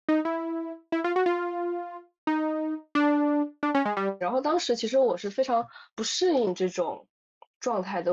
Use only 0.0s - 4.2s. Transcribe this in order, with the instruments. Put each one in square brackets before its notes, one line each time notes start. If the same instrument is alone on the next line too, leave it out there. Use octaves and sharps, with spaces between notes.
[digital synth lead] D#4
E4
E4
F4
F#4
F4
D#4
D4
D4
C#4
G#3
G3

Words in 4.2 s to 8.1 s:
然后当时其实我是非常不适应这种状态的。